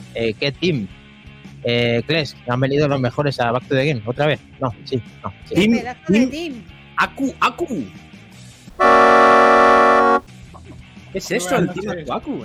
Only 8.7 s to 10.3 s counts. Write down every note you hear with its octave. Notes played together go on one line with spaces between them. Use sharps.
A#3 C#4 F#4 D5 E5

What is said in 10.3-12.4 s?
¿Qué es eso, el Team. Aku, Aku?